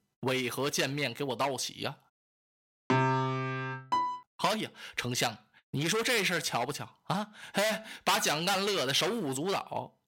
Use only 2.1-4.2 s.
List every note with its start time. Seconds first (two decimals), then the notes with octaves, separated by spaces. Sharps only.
2.90 C3
3.92 B5